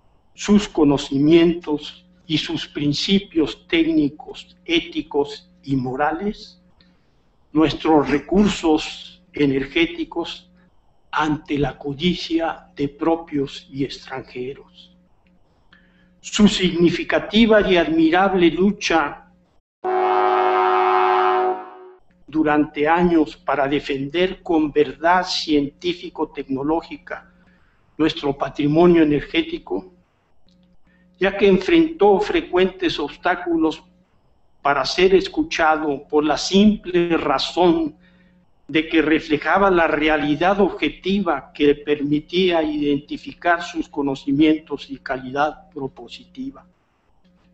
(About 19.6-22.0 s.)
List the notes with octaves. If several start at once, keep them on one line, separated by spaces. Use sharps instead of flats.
G#2 C3 F#4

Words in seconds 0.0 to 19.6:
sus conocimientos y sus principios técnicos, éticos y morales, nuestros recursos energéticos ante la codicia de propios y extranjeros. Su significativa y admirable lucha